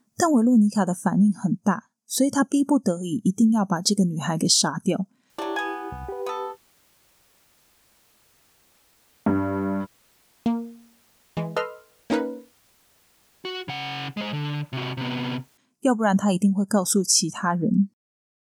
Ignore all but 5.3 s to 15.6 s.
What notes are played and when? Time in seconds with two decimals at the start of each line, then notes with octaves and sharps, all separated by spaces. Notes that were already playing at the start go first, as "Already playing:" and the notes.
5.38 F#3 D4 E4 G4
5.56 B3 G#5
5.92 C2
6.09 G4 B4
6.26 B3 A4
9.26 G2
10.46 A#3
11.37 E3 G#3
11.56 A4 B4 D#5 C6 E6 F6
12.10 A#3 C#4 D#4 A#4 B4
13.45 F#4
13.68 C#3 F#5
14.17 G#3 C5
14.33 D3
14.73 C3 F#4
14.97 C3 B3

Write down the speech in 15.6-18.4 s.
要不然他一定会告诉其他人。